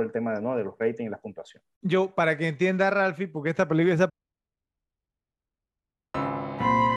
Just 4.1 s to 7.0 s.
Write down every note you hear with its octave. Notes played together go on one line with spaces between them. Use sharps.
G#1 C#2 E6
C2 A#2 C5 B5